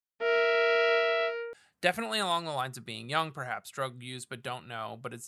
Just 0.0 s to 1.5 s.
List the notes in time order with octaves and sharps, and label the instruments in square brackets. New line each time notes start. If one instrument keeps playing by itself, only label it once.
[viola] A#4 [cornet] E5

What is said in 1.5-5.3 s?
Definitely along the lines of being young, perhaps drug use, but don't know, but it's